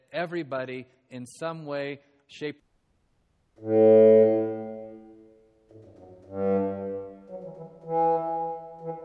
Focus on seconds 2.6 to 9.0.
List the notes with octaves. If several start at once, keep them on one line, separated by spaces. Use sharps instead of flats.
A2
A2
G2
F#2
G2
F#3
E3
E3
E3
E3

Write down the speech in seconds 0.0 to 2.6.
everybody, in some way, shape,